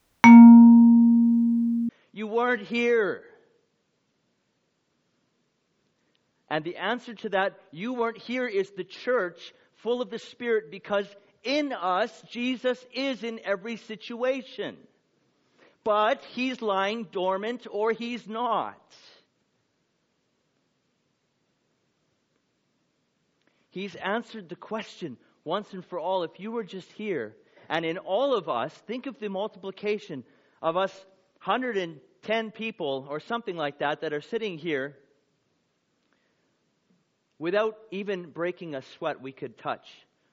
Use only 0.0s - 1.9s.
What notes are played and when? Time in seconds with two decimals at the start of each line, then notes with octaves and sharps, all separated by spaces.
0.24 A#3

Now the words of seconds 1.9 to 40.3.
You weren't here. And the answer to that, you weren't here, is the church full of the Spirit because in us, Jesus is in every situation. But he's lying dormant or he's not. He's answered the question once and for all. If you were just here, and in all of us, think of the multiplication of us 110 people or something like that that are sitting here without even breaking a sweat, we could touch